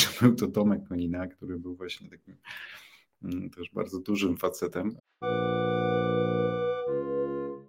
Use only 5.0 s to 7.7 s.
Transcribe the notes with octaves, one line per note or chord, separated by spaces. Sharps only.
A#1 B4 F#5 D6
C#2 F4